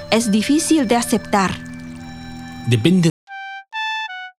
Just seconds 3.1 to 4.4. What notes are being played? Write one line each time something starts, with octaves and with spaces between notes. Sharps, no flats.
G5
A5
F#5